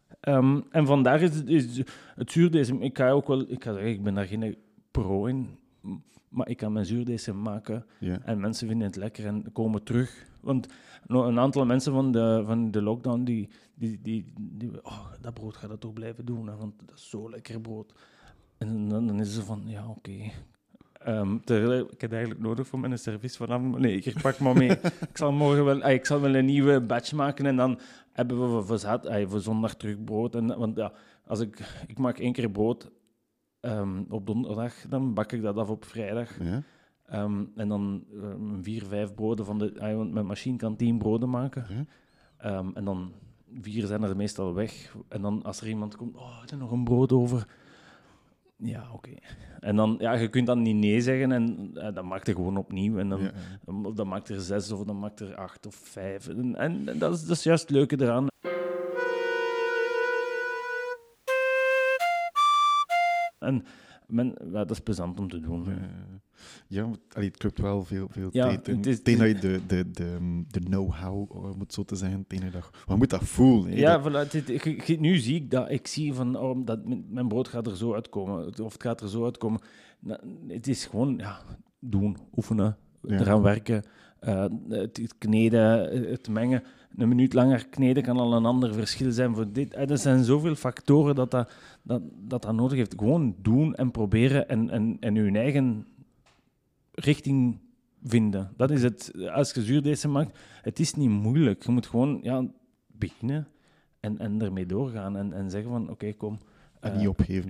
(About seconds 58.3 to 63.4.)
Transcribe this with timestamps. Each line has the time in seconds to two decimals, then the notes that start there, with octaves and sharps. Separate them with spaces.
58.45 F4 F#4 C5
58.96 A#4 B4
61.28 C5
62.00 F5
62.36 D6
62.90 F5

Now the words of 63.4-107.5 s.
En men, ja, dat is plezant om te doen. Ja, allee, het klopt wel veel, veel Ja, tijd. het is- Tegen dat je de, de, de, de know-how, moet zo te zeggen, tegen dat je moet dat voelen. hè. Ja, Dat- voilà, nu zie ik dat. Ik zie van, oh, dat mijn, mijn brood gaat er zo uitkomen. Of het gaat er zo uitkomen. Nou, het is gewoon, ja, doen, oefenen, Ja. eraan werken. eh, het, kneden, het mengen. Een minuut langer kneden kan al een ander verschil zijn voor dit. Eh, Er zijn zoveel factoren dat dat, dat, dat, nodig heeft. Gewoon doen en proberen en, en, en je eigen richting vinden. Dat is het. Als je zuurdesem maakt, het is niet moeilijk. Je moet gewoon ja, beginnen en, en ermee doorgaan en, en zeggen van, oké, kom. En eh, niet opgeven.